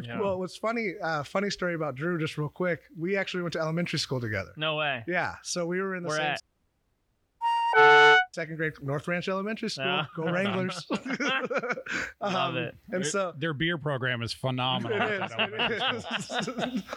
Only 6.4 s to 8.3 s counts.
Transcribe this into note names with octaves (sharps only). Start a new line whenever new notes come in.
A#5
A4 F#5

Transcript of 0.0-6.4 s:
Yeah. Well, what's funny, uh, funny story about Drew, just real quick. We actually went to elementary school together. No way. Yeah, so we were in the Where same at?